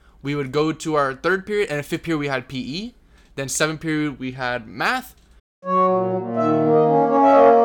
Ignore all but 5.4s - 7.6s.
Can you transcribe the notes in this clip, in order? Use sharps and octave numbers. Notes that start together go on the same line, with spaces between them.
F#3 C#5
A#2
A#2
D#3 E5
A#3
D#5
C#4
C#4 C#5
E5
A#3 D#5